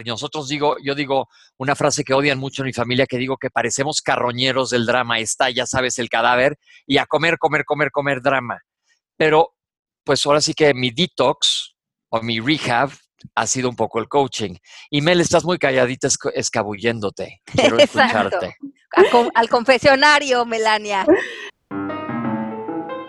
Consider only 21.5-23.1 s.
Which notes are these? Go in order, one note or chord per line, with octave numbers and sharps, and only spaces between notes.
G2
D#4
A#2
A2
A4
E3
C5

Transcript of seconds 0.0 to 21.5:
Nosotros digo, yo digo una frase que odian mucho en mi familia, que digo que parecemos carroñeros del drama. Está, ya sabes, el cadáver y a comer, comer, comer, comer drama. Pero, pues ahora sí que mi detox o mi rehab ha sido un poco el coaching. Y Mel, estás muy calladita escabulléndote. Quiero escucharte. al confesionario, Melania.